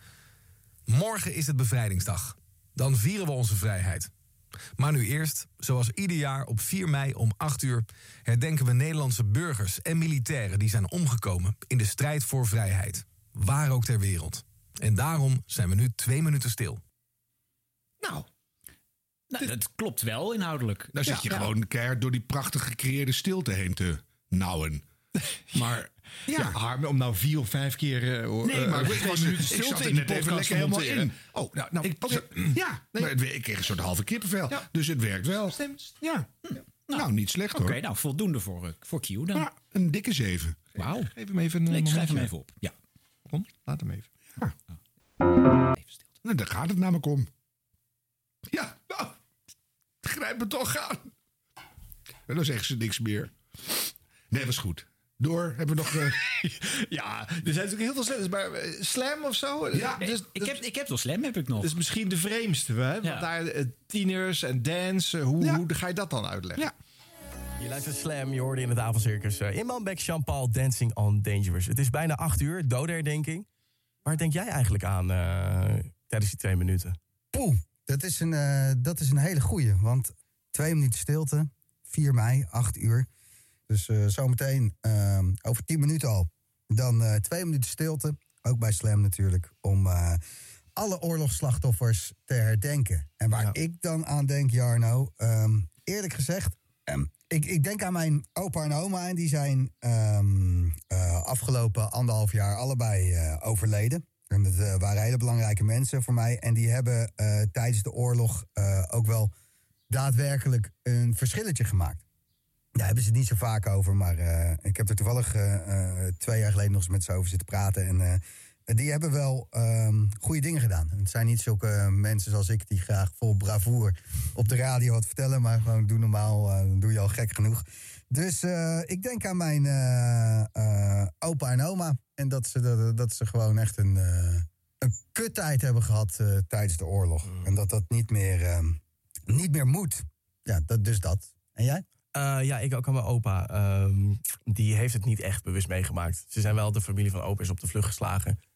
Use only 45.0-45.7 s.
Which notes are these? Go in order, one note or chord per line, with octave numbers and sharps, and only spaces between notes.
F2 C#4
C4
C3
C4